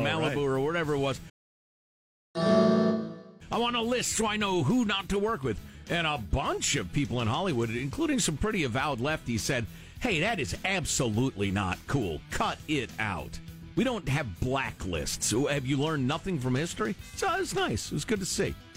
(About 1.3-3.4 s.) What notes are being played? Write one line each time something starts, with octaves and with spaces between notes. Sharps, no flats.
F#2 A2 E3 G3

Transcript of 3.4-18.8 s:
I want a list so I know who not to work with." And a bunch of people in Hollywood, including some pretty avowed lefties, said, "Hey, that is absolutely not cool. Cut it out." We don't have blacklists. Have you learned nothing from history? So it's nice. It was good to see.